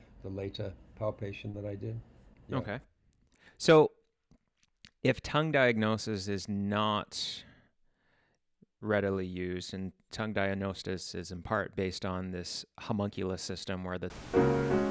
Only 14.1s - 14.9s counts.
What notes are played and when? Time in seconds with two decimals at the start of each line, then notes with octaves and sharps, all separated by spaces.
14.33 C#2 C#3 A#3 F#4 A#4
14.70 G#3 C#4 F#4